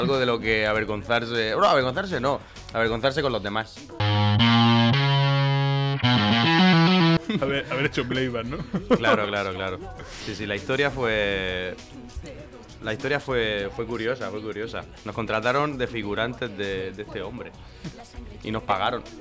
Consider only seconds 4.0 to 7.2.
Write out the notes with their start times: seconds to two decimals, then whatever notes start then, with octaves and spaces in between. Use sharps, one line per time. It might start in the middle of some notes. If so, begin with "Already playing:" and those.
Already playing: G#2
4.39 A#2
4.93 C#3
6.03 B2
6.17 G#2
6.31 A#2
6.44 E3
6.59 F#3
6.73 E3
6.87 F#3
7.00 E3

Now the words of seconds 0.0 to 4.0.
Algo de lo que avergonzarse. No, avergonzarse no. Avergonzarse con los demás.